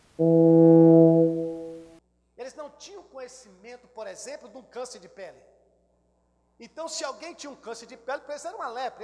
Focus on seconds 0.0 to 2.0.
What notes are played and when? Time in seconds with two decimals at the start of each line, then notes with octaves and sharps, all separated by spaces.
0.20 E3